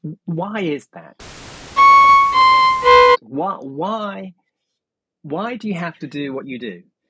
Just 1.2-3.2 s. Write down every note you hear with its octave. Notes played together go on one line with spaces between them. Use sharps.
C#6
C6
B4 C6